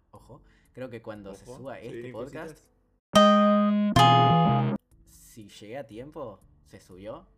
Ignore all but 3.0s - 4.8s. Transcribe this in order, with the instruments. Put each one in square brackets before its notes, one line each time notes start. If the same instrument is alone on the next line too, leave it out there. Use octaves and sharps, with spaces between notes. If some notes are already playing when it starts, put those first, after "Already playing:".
[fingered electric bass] G#3 [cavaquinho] D#5 G5
[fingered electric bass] B2 E3 C4 [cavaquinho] F4 G#4
[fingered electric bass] E3
C3 G#3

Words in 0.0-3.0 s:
Ojo. Creo que cuando se suba ¿se este podcast, cositas?